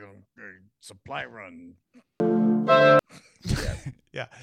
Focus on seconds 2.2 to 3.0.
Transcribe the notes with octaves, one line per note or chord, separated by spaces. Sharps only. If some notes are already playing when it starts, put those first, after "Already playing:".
Already playing: D3 F3 A3
D3 C5 E5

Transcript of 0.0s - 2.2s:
supply run